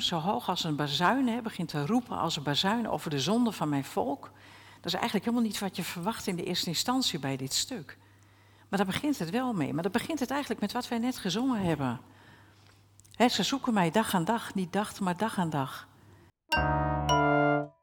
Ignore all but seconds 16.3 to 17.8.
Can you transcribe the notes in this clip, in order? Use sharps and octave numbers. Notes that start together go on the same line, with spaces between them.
D2 D4 D#4 A#5 G6
D3 D5 E5 F5 B5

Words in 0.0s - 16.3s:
zo hoog als een bazuin, hè, begint te roepen als een bazuin over de zonde van mijn volk, Dat is eigenlijk helemaal niet wat je verwacht in de eerste instantie bij dit stuk. Maar daar begint het wel mee. Maar daar begint het eigenlijk met wat wij net gezongen hebben. ze zoeken mij dag aan dag, niet dag, maar dag aan dag.